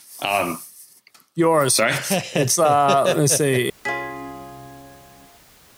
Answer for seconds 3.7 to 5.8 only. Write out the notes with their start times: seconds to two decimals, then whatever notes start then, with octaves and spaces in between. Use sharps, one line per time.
3.85 C2 C#4 F4 G#4 G#6 B6